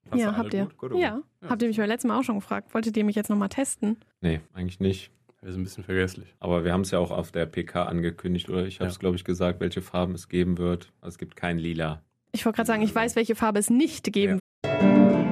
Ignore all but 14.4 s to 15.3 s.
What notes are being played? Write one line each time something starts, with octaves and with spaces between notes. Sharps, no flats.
C#3 E5
G3 A#3 D4
C#3
F3 A#3 E4